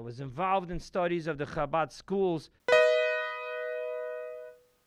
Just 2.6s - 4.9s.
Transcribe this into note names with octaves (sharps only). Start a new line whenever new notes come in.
B4 D#5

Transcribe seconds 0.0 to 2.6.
was involved in studies of the Chabad schools